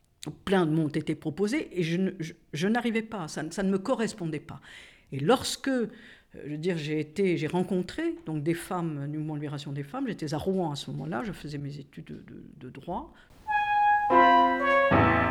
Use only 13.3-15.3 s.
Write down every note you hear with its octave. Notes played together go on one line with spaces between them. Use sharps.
G#5
C4 F4 C5 B5
C#5
A1 E2 E5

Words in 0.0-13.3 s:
plein de m'ont été proposés et je, n'arrivais pas, ça, ne me correspondait pas. Et lorsque, euh, je veux dire, j'ai été, j'ai rencontré donc des femmes du mouvement libération des femmes, j'étais à Rouen à ce moment-là, je faisais mes études de, droit,